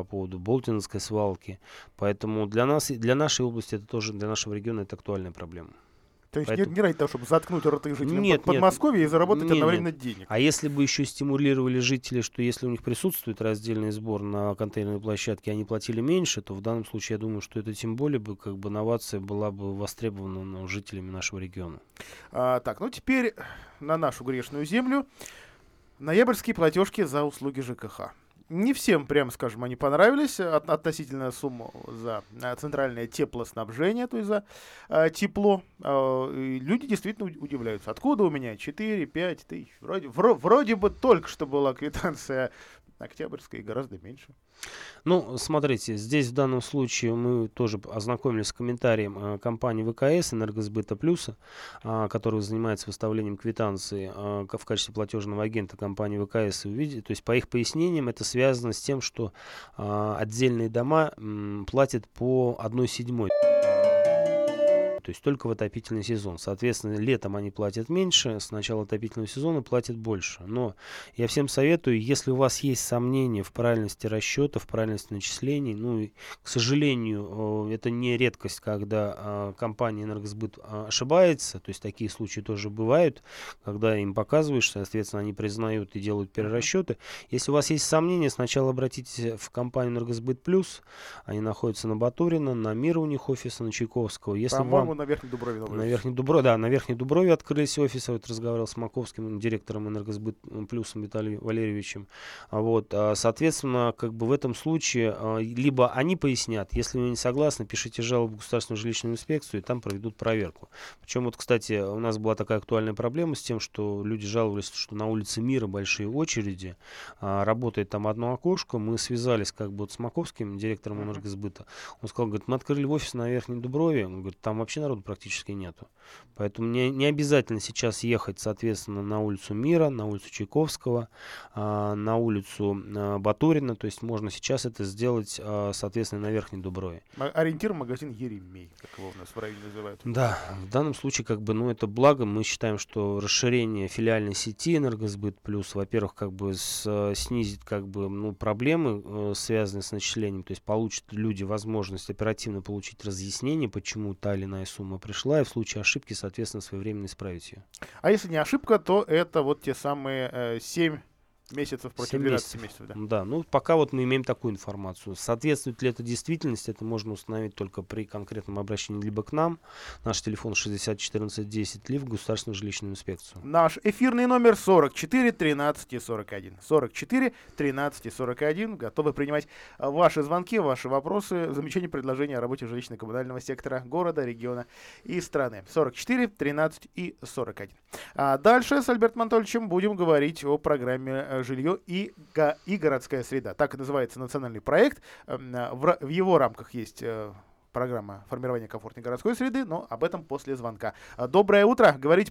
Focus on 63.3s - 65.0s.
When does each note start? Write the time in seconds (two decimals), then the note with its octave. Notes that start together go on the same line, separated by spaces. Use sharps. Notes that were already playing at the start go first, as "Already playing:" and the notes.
Already playing: D5
63.42 C#4
63.62 G#2 D5
63.84 A3
64.05 E3
64.26 D4
64.48 D4
64.67 F#3